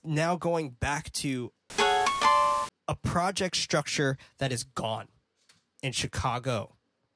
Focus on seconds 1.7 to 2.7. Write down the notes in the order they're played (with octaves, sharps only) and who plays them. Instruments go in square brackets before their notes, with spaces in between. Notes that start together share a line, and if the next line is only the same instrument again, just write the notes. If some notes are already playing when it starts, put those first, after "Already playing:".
[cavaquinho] G#4 A4 C#5 F#5
C#6
D5 A5 C6